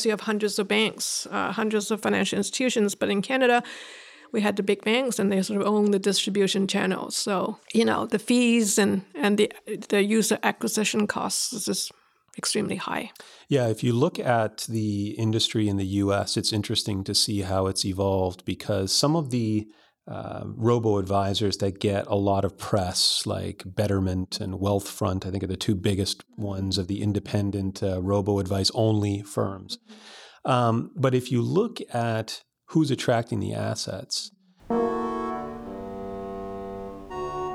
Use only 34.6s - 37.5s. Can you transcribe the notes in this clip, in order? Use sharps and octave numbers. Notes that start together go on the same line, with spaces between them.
A#3 E4 F#4 A4
D3
G2
D2 F#4 A#5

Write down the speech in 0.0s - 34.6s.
you have hundreds of banks, uh, hundreds of financial institutions, but in Canada. We had the big banks, and they sort of own the distribution channels. So you know the fees and and the the user acquisition costs is just extremely high. Yeah, if you look at the industry in the US, it's interesting to see how it's evolved because some of the uh, robo advisors that get a lot of press, like Betterment and Wealthfront, I think are the two biggest ones of the independent uh, robo advice only firms. Um, but if you look at who's attracting the assets,